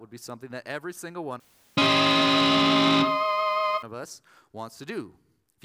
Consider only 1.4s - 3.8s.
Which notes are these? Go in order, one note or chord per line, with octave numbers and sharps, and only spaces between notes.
C#4 G4 D#5 C6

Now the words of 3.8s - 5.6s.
of us wants to do. If